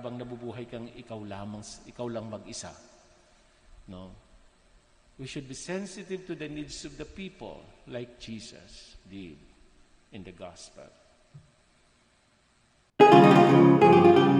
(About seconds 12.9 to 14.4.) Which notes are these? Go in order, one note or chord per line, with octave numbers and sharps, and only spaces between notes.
G#4
D#2 C#3 G3 F4
D#4
G4
F4
C#2 C#3 F3
G2 F3 G#4
G4
F4
C#3 G3 G4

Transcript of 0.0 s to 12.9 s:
bang nabubuhay kang ikaw lamang, ikaw lang mag-isa. No? We should be sensitive to the needs of the people like Jesus did in the gospel.